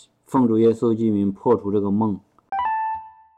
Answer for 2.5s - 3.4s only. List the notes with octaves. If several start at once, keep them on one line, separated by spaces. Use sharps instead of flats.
G5
B5
A5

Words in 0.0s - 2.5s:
奉主耶稣之名破除这个梦，